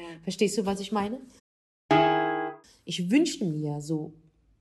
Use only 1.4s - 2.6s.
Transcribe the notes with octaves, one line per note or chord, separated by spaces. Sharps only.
D#3 E4 G#4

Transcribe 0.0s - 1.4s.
Verstehst du, was ich meine?